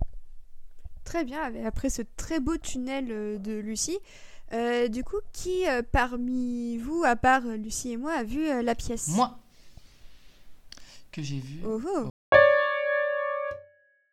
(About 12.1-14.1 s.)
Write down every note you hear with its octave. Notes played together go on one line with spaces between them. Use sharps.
C#5 D5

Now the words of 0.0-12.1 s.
Très bien, après ce très beau tunnel de Lucie, euh, du coup, qui euh, parmi vous, à part euh, Lucie et moi, a vu la pièce? Moi que j'ai vu, oh, oh.